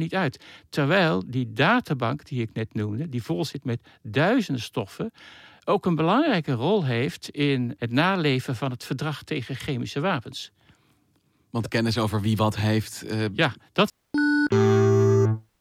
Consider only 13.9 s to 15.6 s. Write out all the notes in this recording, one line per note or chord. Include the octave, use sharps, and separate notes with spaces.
D4 F#6
A2 G4